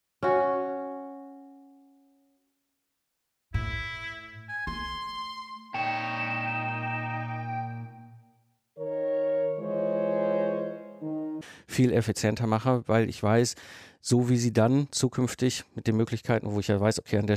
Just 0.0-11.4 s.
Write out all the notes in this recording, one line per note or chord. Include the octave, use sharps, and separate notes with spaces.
C#4 F#4
A2 E4
G#5
A3 C6
A#2 D#4 C#5 G5 E7
D#3 A#4 C#5
E3 G#3 F4 C5 C#5
D#3 D#4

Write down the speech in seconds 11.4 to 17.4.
viel effizienter mache, weil ich weiß, so wie sie dann zukünftig mit den Möglichkeiten, wo ich ja weiß, okay, an der